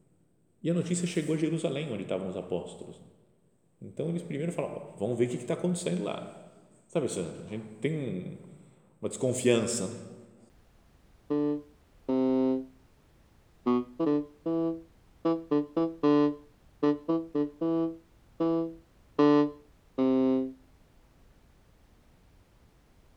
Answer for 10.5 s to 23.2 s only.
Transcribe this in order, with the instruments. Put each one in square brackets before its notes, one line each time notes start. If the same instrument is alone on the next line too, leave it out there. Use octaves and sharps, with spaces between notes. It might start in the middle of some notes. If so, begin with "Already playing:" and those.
[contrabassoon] D3
C3
B2
E3
D3
E3
E3
D3
E3
D3
D3
E3
D3
E3
E3
D3
C3